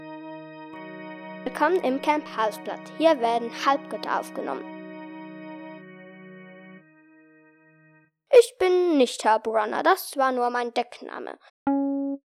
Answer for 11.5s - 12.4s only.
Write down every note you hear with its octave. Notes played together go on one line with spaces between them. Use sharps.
C#4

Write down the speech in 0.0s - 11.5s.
Willkommen im Camp Halsblatt. Hier werden Halbgötter aufgenommen. Ich bin nicht Herr Brunner, das war nur mein Deckname.